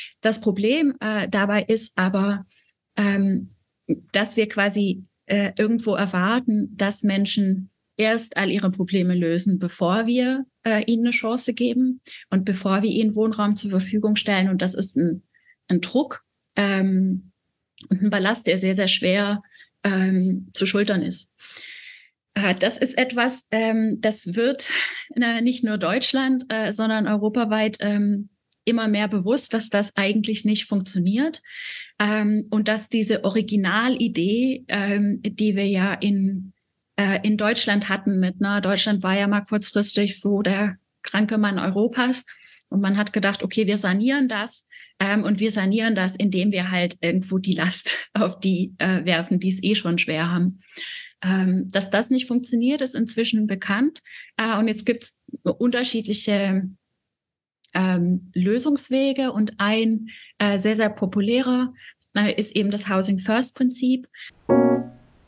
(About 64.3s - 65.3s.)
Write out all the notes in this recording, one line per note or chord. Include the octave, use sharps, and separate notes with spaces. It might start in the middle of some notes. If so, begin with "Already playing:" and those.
B2 A#3 C#4